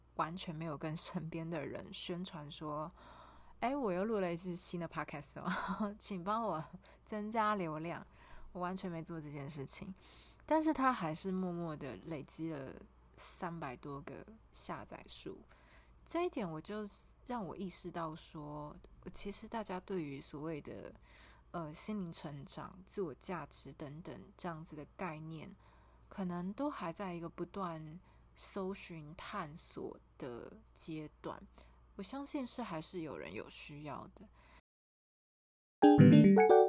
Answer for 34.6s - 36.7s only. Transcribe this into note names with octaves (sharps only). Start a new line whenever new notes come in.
D4 G#4 G5 G#5
A2 D3 D#3 G3 B3
D#3 A3 D4
G3
A4 F#5 G#5 C#7
F#4 A4 D5 F#5 G5